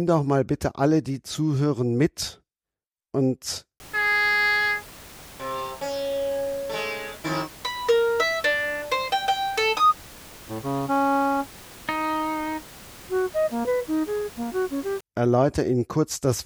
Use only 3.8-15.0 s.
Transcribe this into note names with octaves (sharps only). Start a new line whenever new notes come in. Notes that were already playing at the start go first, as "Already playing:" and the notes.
G#4
C3
C#4
G#3 A3
F2 D#3 E4
B5
A#4
E5
D4
C5
G5
G5
A4
D#6
A2
C#3
C#4
D#4
F#4
D#5
A#3
B4
D#4
G#4
A#3
F#4
C#4
G4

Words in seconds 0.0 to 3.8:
doch mal bitte alle, die zuhören, mit und